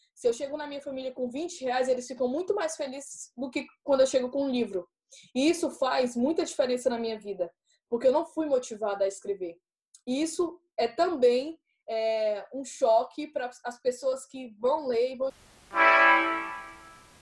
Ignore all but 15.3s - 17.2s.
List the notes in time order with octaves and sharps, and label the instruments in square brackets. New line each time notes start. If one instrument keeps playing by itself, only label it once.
[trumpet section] G3 C#4 E4 A4